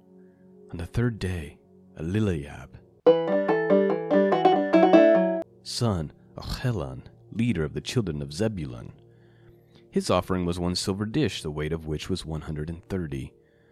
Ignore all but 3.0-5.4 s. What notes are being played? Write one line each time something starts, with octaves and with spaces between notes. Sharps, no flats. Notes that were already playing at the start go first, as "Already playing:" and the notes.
E3 B4
G3 D4
E3 A4
G3 D4
E3
G3 D4
E3 F#4
F#4
G3 D4
F#3 E4
F#4
A3 D4 E4
F#3